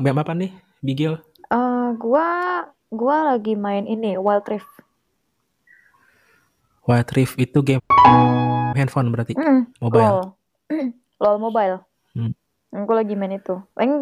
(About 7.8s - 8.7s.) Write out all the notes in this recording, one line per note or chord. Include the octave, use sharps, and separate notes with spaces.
C#6
B5
B2 B3 D#4 G#5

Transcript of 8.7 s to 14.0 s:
handphone berarti. Mm, Mobile. LOL. LOL mobile. Hmm. Gue lagi main itu. Paling